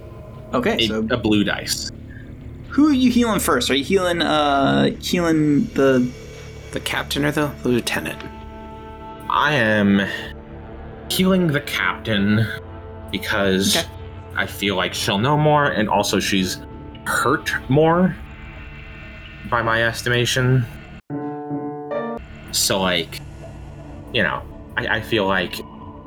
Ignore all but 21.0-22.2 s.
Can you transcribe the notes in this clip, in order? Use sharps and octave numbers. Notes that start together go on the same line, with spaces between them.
D3
D3
A#3 D5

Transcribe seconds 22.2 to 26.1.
So, like, you know, I, I feel like